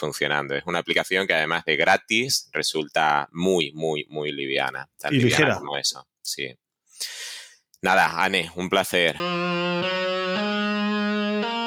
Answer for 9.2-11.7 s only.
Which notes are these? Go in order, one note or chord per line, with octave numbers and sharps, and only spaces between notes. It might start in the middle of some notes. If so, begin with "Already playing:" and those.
Already playing: F3
F#3
G#3
A#3